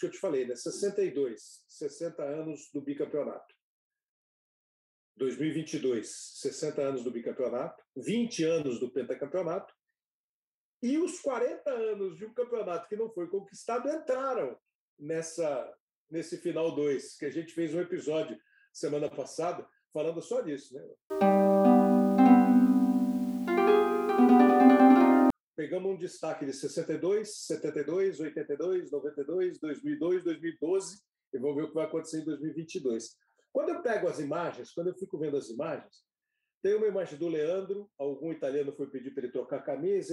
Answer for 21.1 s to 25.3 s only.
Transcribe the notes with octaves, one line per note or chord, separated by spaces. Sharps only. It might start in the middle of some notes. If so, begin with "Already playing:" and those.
Already playing: D#4 G4
G3
B3
C4
B3
F4
G4
G#4
G4
B3
B3
D4
B3
C4
D4
C4
D4
D#4 F4